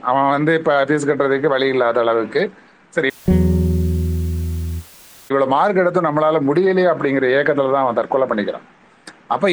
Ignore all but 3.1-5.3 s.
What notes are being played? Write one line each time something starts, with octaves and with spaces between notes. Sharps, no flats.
E2 F#3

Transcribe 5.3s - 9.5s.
இவ்வளவு மார்க் எடுத்தும் நம்மளால முடியலையே அப்படிங்கிற ஏக்கத்துல தான் அவன் தற்கொலை பண்ணிக்கிறான். அப்ப